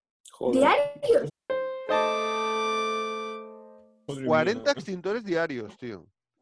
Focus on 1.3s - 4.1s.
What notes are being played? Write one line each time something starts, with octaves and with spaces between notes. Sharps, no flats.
C5
A3 C5 D#5 A5 D6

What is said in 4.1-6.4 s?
Madre 40 mía. extintores diarios, tío.